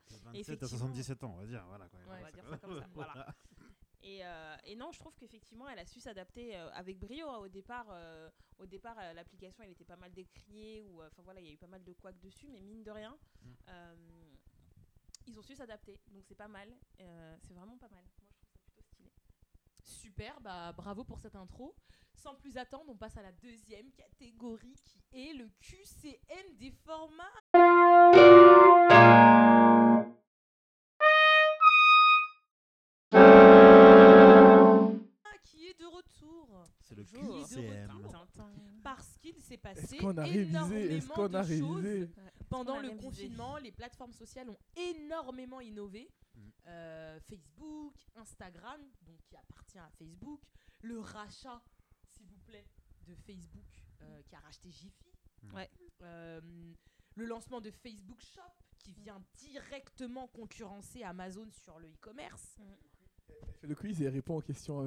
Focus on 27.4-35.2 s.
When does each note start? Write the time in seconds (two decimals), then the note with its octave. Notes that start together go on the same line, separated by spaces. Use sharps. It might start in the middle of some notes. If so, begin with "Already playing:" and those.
27.54 F4
28.13 F#4 A#4 D5
28.90 A#2 G#3 A#3
31.02 D#5
31.63 D#6
33.14 F#3 G3 A3 C4 C#4